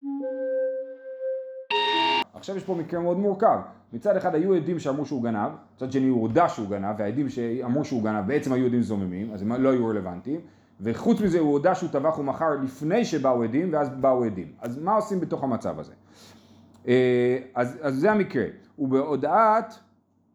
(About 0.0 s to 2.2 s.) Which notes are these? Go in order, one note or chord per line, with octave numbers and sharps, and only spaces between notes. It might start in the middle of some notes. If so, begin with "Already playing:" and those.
C#4
C5
C5
F2 G#4 A#5
E4